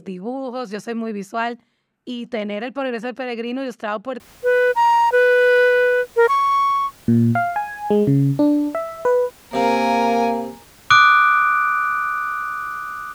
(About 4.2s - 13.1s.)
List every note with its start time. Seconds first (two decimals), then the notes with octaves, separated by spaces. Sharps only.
4.44 B4
4.76 A#5
5.12 B4
6.16 A#4
6.29 C#6
7.08 A#2
7.35 F5
7.56 G#5
7.90 G#3
8.07 C#3
8.39 D4
8.75 E5
9.05 B4
9.53 C3 A#3 C4 A#4 F5 G#5
10.90 D6 D#6 F#6 D7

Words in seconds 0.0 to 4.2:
dibujos. Yo soy muy visual y tener el progreso del peregrino ilustrado por